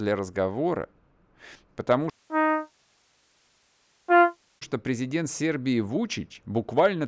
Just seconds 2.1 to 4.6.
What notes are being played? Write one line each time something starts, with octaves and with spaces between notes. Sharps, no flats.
D#4
F4